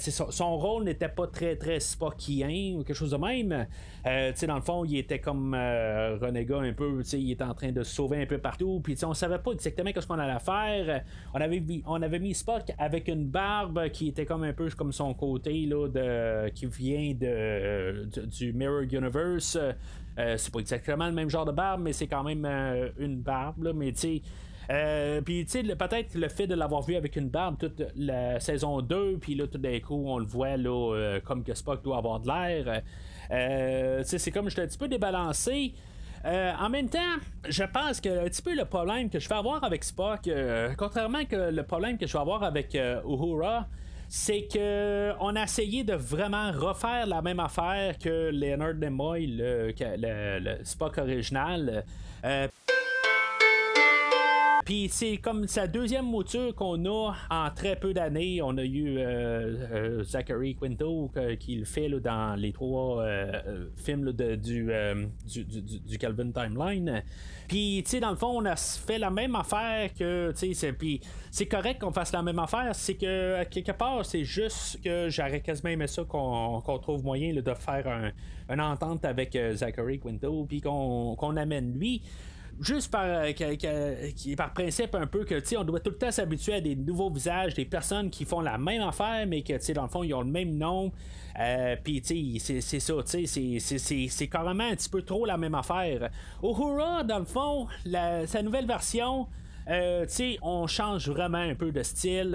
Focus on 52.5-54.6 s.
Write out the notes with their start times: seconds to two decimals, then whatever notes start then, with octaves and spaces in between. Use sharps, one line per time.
52.68 C5
53.04 A3
53.40 A4
53.75 D4
54.11 C5